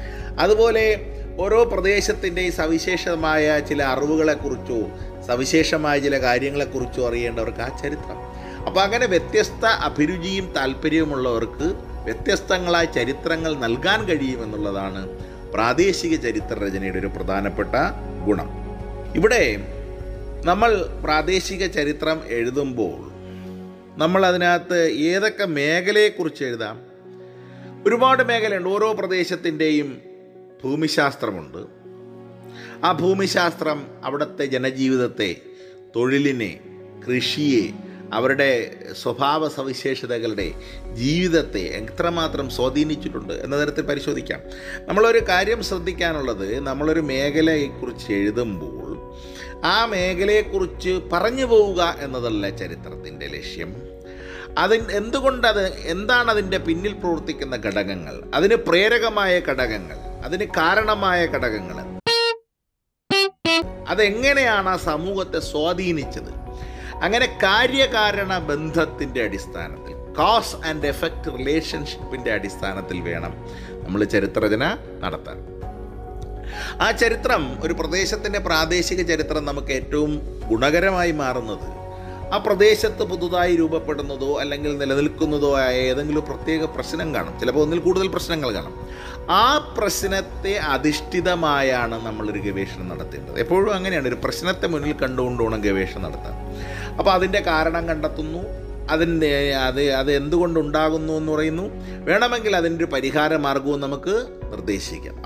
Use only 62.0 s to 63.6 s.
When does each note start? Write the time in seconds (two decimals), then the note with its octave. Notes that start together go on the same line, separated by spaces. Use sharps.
62.07 A#4
63.12 G4
63.46 E4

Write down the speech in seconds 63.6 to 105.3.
അതെങ്ങനെയാണ് ആ സമൂഹത്തെ സ്വാധീനിച്ചത്? അങ്ങനെ കാര്യകാരണ ബന്ധത്തിന്റെ അടിസ്ഥാനത്തിൽ കോസ് ആൻഡ് എഫക്റ്റ് റിലേഷൻഷിപ്പിന്റെ അടിസ്ഥാനത്തിൽ വേണം നമ്മൾ ചരിത്രരചന നടത്താൻ. ആ ചരിത്രം ഒരു പ്രദേശത്തിന്റെ പ്രാദേശിക ചരിത്രം നമുക്ക് ഏറ്റവും ഗുണകരമായി മാറുന്നത് ആ പ്രദേശത്ത് പുതുതായി രൂപപ്പെടുന്നതോ അല്ലെങ്കിൽ നിലനിൽക്കുന്നതോ ആയ ഏതെങ്കിലും പ്രത്യേക പ്രശ്നം കാണും. ചിലപ്പോൾ ഒന്നിൽ കൂടുതൽ പ്രശ്നങ്ങൾ കാണും. ആ പ്രശ്നത്തെ അധിഷ്ഠിതമായാണ് നമ്മളൊരു ഗവേഷണം നടത്തേണ്ടത്. എപ്പോഴും അങ്ങനെയാണ്. ഒരു പ്രശ്നത്തെ മുന്നിൽ കണ്ടുകൊണ്ട് വേണം ഗവേഷണം നടത്താൻ. അപ്പോൾ അതിന്റെ കാരണം കണ്ടെത്തുന്നു. അതിന്റെ അത് അത് എന്തുകൊണ്ടുണ്ടാകുന്നു എന്ന് പറയുന്നു. വേണമെങ്കിൽ അതിന്റെ ഒരു പരിഹാര മാർഗവും നമുക്ക് നിർദ്ദേശിക്കാം.